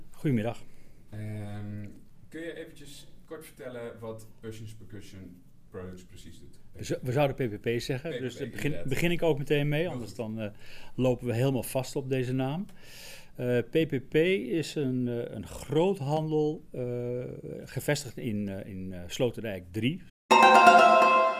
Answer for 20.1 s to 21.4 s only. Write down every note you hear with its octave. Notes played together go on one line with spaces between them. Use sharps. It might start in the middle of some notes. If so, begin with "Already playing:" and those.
C5 A#5
G5
C5 F5
F5
C5 E5
C5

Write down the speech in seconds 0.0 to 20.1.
Goedemiddag. Ehm, kun je eventjes kort vertellen wat Pushins Percussion Products precies doet? We, zouden PPP zeggen, PPP, dus daar begin, inderdaad. begin ik ook meteen mee, anders dan eh, lopen we helemaal vast op deze naam. Eh, PPP is een, eh, een groothandel eh, gevestigd in, eh, in eh, Sloterdijk 3.